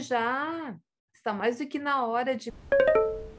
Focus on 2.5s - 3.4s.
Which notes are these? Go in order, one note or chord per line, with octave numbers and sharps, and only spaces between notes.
C#5
C5
D#5
A4